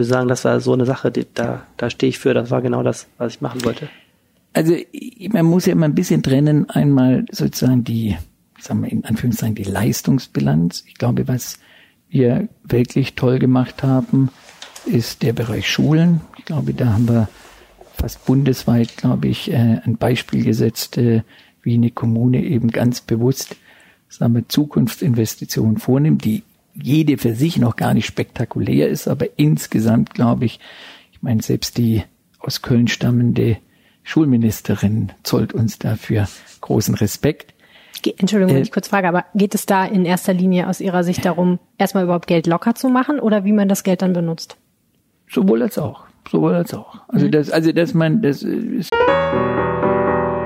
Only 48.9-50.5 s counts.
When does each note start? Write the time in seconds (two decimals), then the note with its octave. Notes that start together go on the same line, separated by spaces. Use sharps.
48.92 A#4
49.00 B4
49.08 E2 C#5
49.32 B2 G3
49.57 E2
49.82 B2 G3
50.07 E2